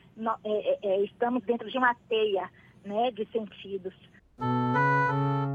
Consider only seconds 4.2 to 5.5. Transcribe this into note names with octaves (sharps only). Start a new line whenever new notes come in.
B2 A4
C#3 B4
C#3 A4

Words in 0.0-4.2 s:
no, é, é, é estamos dentro de uma teia né, de sentidos